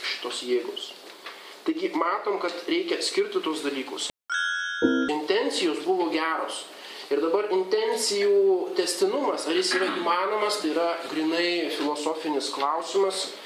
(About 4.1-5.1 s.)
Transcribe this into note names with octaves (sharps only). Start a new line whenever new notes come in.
F6 F#6 G#6
C4 E4 A#4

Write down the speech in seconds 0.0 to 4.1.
šitos jėgos. Taigi matom, kad reikia skirti tos dalykus.